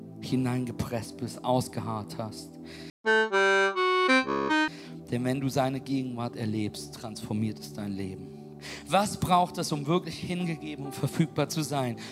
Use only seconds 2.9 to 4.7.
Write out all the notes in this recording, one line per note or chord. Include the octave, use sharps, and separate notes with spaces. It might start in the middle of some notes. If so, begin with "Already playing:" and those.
A3
G3
F#4
C4
C#2
D#4